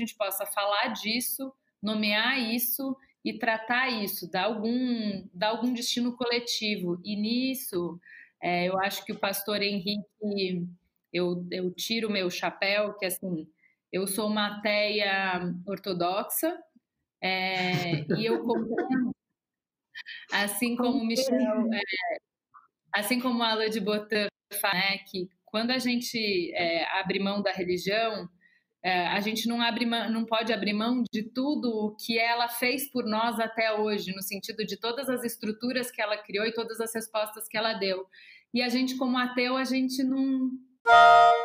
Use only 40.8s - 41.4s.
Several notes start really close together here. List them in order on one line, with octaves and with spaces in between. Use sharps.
A#4 F5 D#5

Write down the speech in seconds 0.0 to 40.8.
gente possa falar disso, nomear isso e tratar isso, dar algum, dar algum destino coletivo. E nisso, é, eu acho que o pastor Henrique, eu, eu tiro o meu chapéu, que assim, eu sou uma ateia ortodoxa, é, e eu compreendo, assim como o Michel, é, assim como a Ala de Botan fala, né, que quando a gente é, abre mão da religião, é, a gente não, abre mão, não pode abrir mão de tudo o que ela fez por nós até hoje, no sentido de todas as estruturas que ela criou e todas as respostas que ela deu. E a gente, como ateu, a gente não,